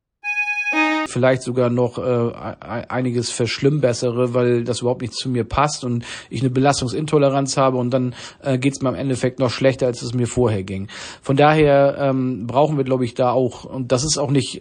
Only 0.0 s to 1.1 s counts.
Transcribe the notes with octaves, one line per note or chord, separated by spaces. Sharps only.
G#5
D#4